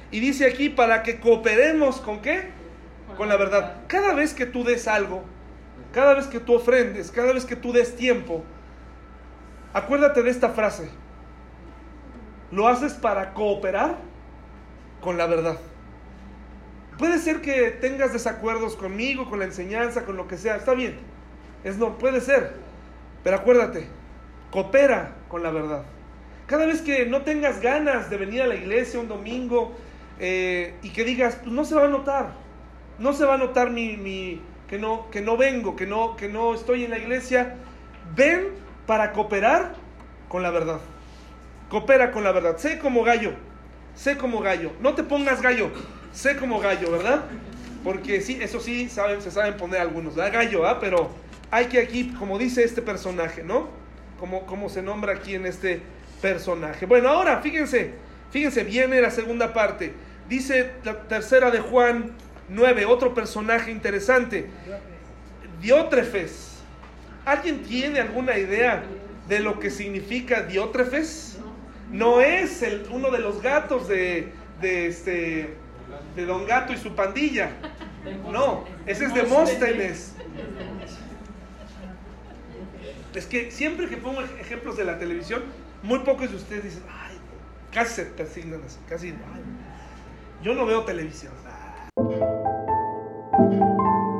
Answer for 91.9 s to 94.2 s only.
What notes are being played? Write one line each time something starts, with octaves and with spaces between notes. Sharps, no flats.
A2 A3 C5
E5
G5
A5
G5
A2 G3 E5
G5
C6
A5